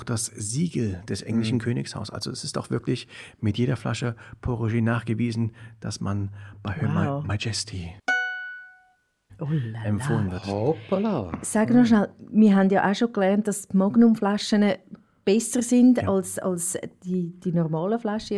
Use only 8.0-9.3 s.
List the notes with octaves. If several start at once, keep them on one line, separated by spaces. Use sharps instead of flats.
F#5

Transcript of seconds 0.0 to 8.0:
das Siegel des englischen mhm. Königshaus aus. Also es ist auch wirklich mit jeder Flasche Port Roger nachgewiesen, dass man bei wow. Majesty